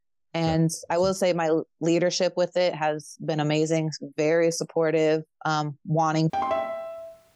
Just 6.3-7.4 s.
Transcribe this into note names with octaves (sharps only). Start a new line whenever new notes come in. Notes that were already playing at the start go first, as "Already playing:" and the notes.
G5
C6
E5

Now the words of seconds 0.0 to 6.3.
and I will say my leadership with it has been amazing, very supportive, um, wanting